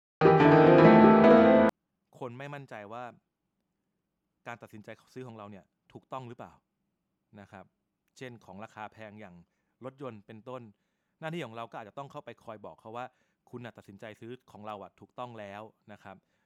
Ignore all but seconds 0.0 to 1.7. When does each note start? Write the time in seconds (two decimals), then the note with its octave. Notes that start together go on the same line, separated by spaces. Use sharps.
0.21 D#3
0.25 E3 G4
0.40 D3 E4
0.52 D#3
0.65 F3 C4
0.78 E3
0.85 A3
1.04 G4
1.24 B3 E4
1.30 A#3
1.43 C4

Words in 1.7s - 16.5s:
คนไม่มั่นใจว่าการตัดสินใจซื้อของเราเนี่ยถูกต้องหรือเปล่านะครับเช่นของราคาแพงอย่างรถยนต์เป็นต้นหน้าที่ของเราก็อาจจะต้องเข้าไปคอยบอกเขาว่าคุณตัดสินใจซื้อของเราอะถูกต้องแล้วนะครับ